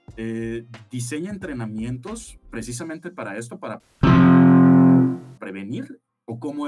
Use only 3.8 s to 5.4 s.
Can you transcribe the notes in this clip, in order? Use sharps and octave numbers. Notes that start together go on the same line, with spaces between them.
C3 F3